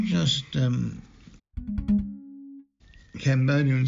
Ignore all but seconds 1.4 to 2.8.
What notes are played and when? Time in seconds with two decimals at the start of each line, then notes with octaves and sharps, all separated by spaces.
1.57 B3
1.67 G#3
1.78 C#4
1.88 G#3
1.99 C#4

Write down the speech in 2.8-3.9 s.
Cambodia and